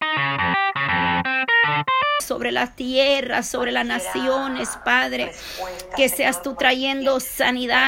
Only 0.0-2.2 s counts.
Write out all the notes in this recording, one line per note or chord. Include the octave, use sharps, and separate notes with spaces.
D#4
C#3
F2
G4
C#3
F2
C4
A#4
D3
C5
D5